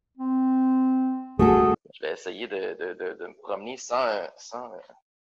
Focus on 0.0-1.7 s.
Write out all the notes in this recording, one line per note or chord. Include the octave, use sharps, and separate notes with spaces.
C4
A3 F#4 G#4 A4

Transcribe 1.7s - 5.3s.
Je vais essayer de, de, de, de me promener sans, sans euh,